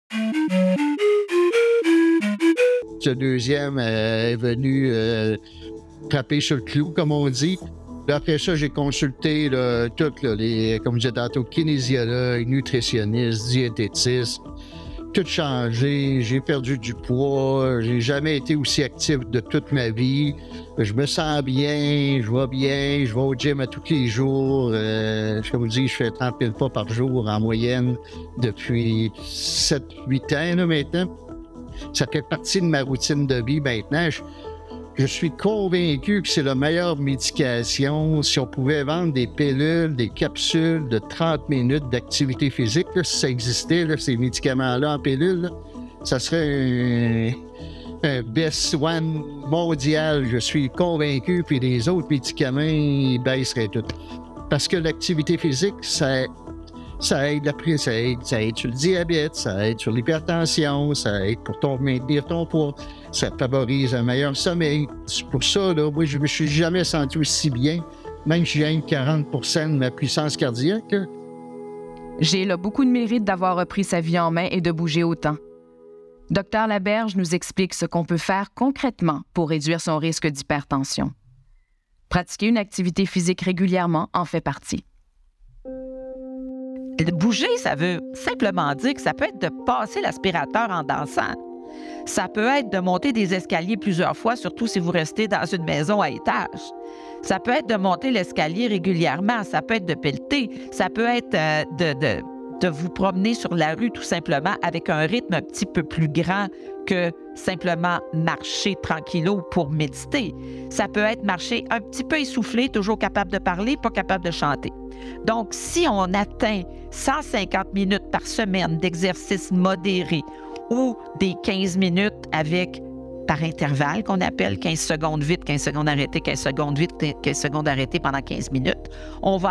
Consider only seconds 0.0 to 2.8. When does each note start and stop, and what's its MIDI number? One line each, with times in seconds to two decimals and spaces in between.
0.12 0.33 57
0.33 0.49 63
0.49 0.77 54
0.77 0.94 62
0.99 1.19 68
1.30 1.51 65
1.52 1.82 70
1.84 2.18 64
2.21 2.34 56
2.40 2.51 64
2.57 2.76 71